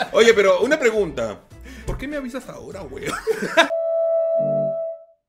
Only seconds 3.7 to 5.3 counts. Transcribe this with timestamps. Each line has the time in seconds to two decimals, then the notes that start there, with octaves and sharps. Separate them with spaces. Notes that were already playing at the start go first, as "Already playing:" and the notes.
Already playing: D5 E5
4.37 D3 G3 A#3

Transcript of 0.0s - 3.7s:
Oye, pero una pregunta. ¿Por qué me avisas ahora, weón?